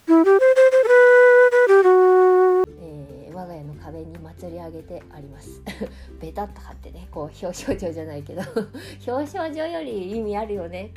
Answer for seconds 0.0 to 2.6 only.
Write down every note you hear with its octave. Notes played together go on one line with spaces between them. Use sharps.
E4
G4
C5
C5
C5
A4
B4
B4
G4
F#4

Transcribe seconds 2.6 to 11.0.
えー、我が家の壁に祭り上げてあります。ベタっと貼ってねこう表彰状じゃないけど表彰状より意味あるよね。